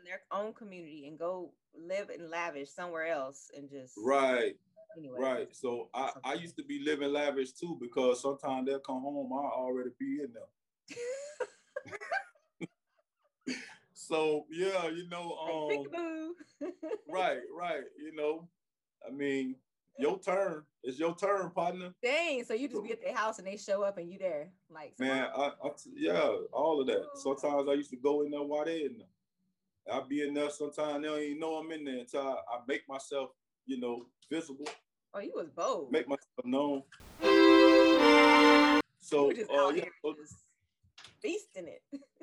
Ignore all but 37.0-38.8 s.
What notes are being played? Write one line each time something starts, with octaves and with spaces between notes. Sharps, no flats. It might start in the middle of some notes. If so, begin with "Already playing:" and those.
E4 G4 C5
C4 D4 A#4 C6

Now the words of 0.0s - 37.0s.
in their own community and go live in lavish somewhere else and just right Anyway, right. So I, I used to be living lavish too because sometimes they'll come home, I'll already be in them. so yeah, you know, um, right, right. You know, I mean, your turn. It's your turn, partner. Dang. So you just be at their house and they show up and you there. Like man, I, I, yeah, all of that. Sometimes I used to go in there while they in there. I'll be in there sometimes they don't even know I'm in there until I, I make myself you know, visible. Oh, he was bold. Make myself known.